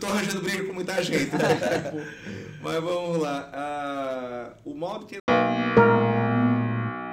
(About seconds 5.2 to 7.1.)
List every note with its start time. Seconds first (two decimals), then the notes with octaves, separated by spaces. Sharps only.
5.28 B1 A#3 B3
5.77 A#2 G#3 A3 A#4